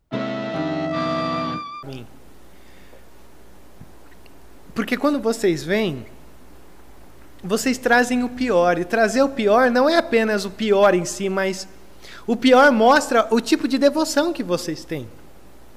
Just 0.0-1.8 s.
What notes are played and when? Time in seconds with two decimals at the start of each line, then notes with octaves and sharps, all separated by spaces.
0.13 C3 G#3 A#3 E4 C#5 E5
0.53 F2 D#3 D4 G4
0.94 C2 B2 D6